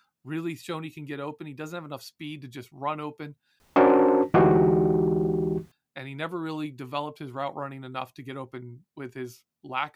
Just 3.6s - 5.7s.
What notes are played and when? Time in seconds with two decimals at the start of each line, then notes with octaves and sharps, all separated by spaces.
3.76 C#4 D4 F#4 A#4 C5 A5
4.34 D2 E3 G#3 D#4 F#4 G4